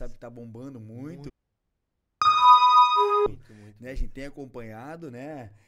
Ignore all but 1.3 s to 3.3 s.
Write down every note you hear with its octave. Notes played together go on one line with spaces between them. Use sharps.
D#6
B5
G#4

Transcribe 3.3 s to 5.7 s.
Muito, muito. né? A gente tem acompanhado, né?